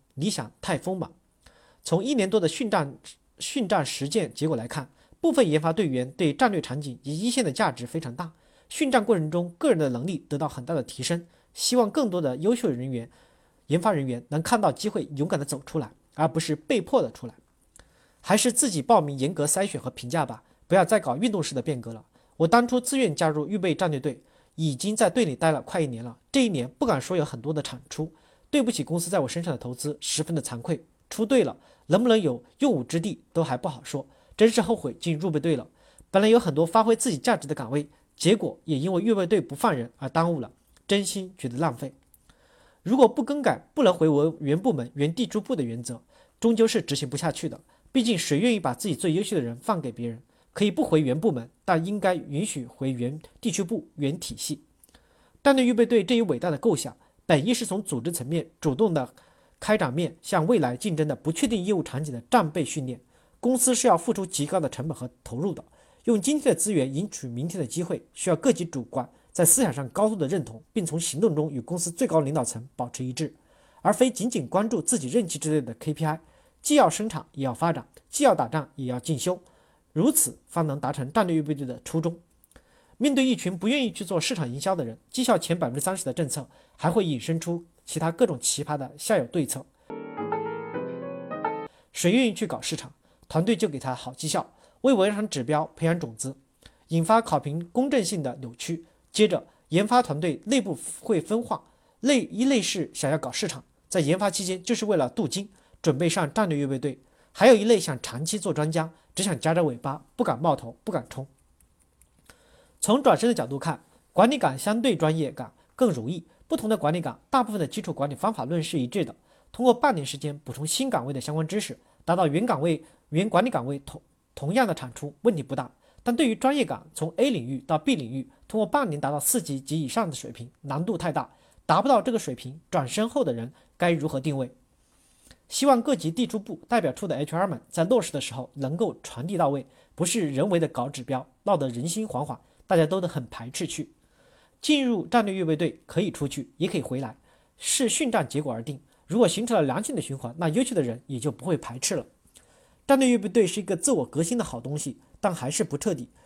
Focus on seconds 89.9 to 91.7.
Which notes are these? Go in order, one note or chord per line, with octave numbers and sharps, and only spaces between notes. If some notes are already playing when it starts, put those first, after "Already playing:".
Already playing: D#3 G3 A#3 C#4 A4 A#4
A2 E3 A3 G#4
A4
A#4
C3 F3 G#3 C4 B4
C#5
D#3 G#3 C4 D#5
A4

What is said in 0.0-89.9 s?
理想太丰满。从一年多的训战训战实践结果来看。部分研发队员对战略场景及一线的价值非常大，训战过程中个人的能力得到很大的提升。希望更多的优秀人员、研发人员能看到机会，勇敢的走出来，而不是被迫的出来。还是自己报名，严格筛选和评价吧，不要再搞运动式的变革了。我当初自愿加入预备战略队，已经在队里待了快一年了。这一年不敢说有很多的产出，对不起公司在我身上的投资，十分的惭愧。出队了，能不能有用武之地都还不好说。真是后悔进入备队了，本来有很多发挥自己价值的岗位，结果也因为预备队不放人而耽误了，真心觉得浪费。如果不更改不能回为原部门原地驻部的原则，终究是执行不下去的。毕竟谁愿意把自己最优秀的人放给别人？可以不回原部门，但应该允许回原地区部原体系。但对预备队这一伟大的构想，本意是从组织层面主动的开展面向未来竞争的不确定业务场景的战备训练。公司是要付出极高的成本和投入的，用今天的资源赢取明天的机会，需要各级主管在思想上高度的认同，并从行动中与公司最高领导层保持一致，而非仅仅关注自己任期之内的 KPI。既要生产，也要发展；既要打仗，也要进修，如此方能达成战略预备队的初衷。面对一群不愿意去做市场营销的人，绩效前百分之三十的政策，还会引申出其他各种奇葩的下游对策。